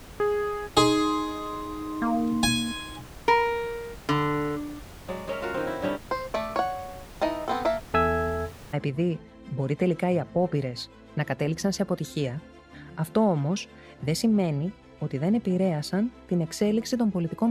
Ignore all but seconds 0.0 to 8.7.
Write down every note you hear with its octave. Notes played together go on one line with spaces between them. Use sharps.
G#4
D#4 G#4 C6
A#3
G#5
A#4
D3
F#3 G#3 D5
G#3 C#4 A#4 E5
F4 F#4 A#4
D#3 C4
E4
D3 G3 C#4 D#4
C5
A3 A4 D5
C#5 F#5
E3 D#4 D#5 A5
B3 C4 A4
A#3 A4 E5
E2 A4 E5 G#5 E6 G#6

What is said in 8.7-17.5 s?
επειδή μπορεί τελικά οι απόπειρες να κατέληξαν σε αποτυχία, αυτό όμως δεν σημαίνει ότι δεν επηρέασαν την εξέλιξη των πολιτικών